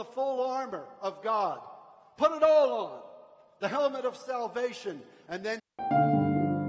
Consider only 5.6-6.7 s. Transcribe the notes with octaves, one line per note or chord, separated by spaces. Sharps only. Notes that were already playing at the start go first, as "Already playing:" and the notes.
G5
D3 F5
G2
F3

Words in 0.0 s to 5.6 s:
full armor of God. Put it all on. The helmet of salvation. And then